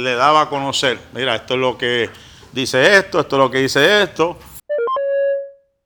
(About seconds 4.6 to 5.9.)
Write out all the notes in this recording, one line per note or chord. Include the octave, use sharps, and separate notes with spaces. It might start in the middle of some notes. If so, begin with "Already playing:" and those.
D5
A#4
C6
C#5